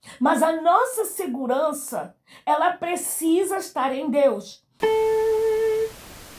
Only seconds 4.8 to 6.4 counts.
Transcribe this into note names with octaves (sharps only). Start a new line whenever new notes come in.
A4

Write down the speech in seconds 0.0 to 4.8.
mas a nossa segurança, ela precisa estar em Deus.